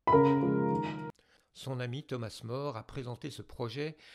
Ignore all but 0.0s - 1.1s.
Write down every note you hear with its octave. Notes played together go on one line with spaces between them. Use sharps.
B5
C#3 A#4 A#5
F3 G#3
D#3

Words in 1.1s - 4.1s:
Son ami Thomas More a présenté ce projet